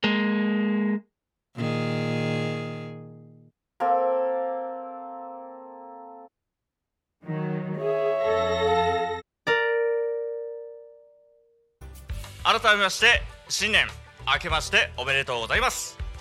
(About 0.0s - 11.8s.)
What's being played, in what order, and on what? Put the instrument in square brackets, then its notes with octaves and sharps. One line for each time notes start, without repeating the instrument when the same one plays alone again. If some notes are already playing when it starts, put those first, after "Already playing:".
[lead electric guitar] G#3 A#3
[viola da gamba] A#2 D#3 G#4
[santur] A#3 C4 A4
[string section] D#3 F#3
[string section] G#4 [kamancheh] C#5 E5
[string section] F2 A4 A#6
[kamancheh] F5 A5
[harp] A#4 D5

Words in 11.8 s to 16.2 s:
改めまして新年明けましておめでとうございます。